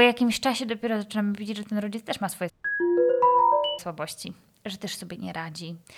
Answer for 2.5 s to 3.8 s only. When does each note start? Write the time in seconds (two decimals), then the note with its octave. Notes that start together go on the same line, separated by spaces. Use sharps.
2.64 G#6
2.80 F4
2.97 B4
3.09 C5
3.22 B5
3.39 A#5
3.52 D5
3.64 F#7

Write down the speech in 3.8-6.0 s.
słabości, że też sobie nie radzi,